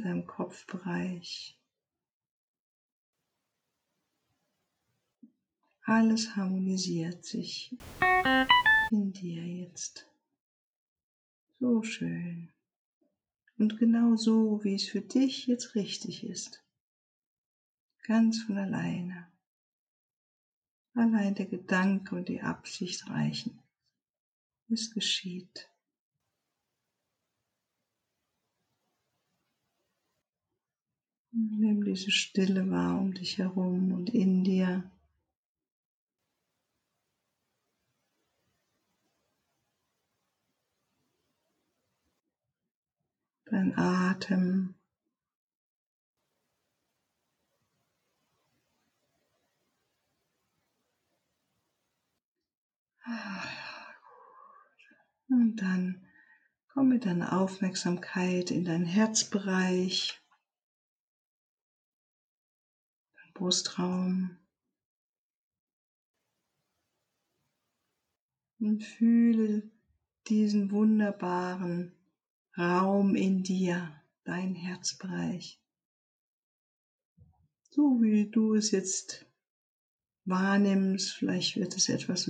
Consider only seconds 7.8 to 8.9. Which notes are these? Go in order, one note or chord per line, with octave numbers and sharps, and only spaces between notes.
F#4
C4
B5
A5